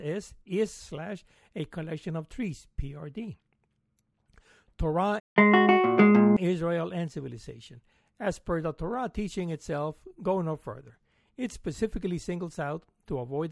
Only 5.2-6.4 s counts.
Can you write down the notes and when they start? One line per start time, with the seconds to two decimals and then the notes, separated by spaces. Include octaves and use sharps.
5.38 G#3
5.54 F#4
5.69 F#4
5.84 A#2
5.99 G#3
6.15 A#2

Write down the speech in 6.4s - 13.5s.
Israel, and civilization. As per the Torah teaching itself, go no further. It specifically singles out, to avoid